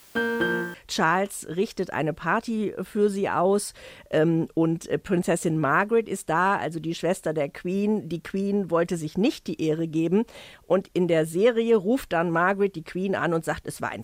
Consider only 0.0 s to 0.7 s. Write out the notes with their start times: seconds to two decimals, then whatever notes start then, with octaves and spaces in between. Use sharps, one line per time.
0.15 A#3 G6
0.40 F3 G6